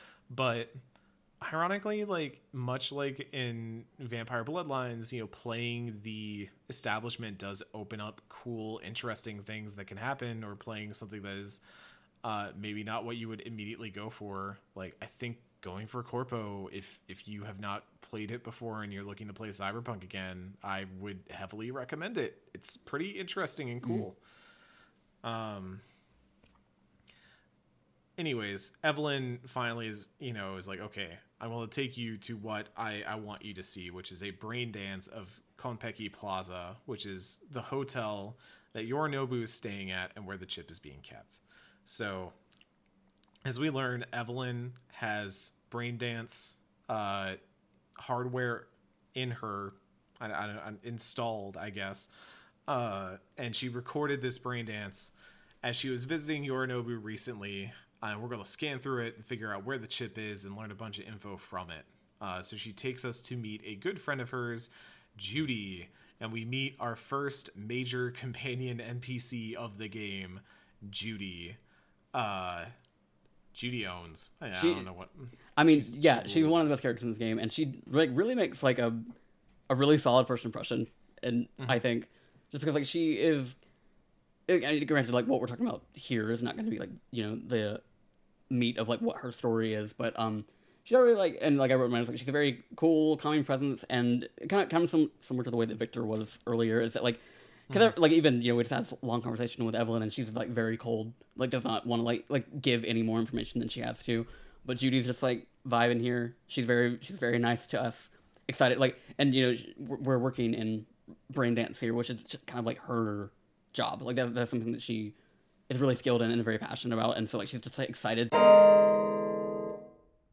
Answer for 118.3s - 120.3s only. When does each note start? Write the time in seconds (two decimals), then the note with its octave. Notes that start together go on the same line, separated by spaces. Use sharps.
118.32 E2 D3 G#3 A#4 D#5